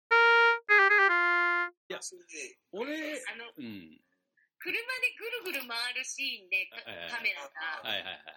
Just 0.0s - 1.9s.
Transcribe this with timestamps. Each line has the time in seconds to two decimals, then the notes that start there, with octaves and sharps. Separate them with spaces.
0.11 A#4
0.69 G#4
0.79 G4
0.90 G#4
0.99 G4
1.09 F4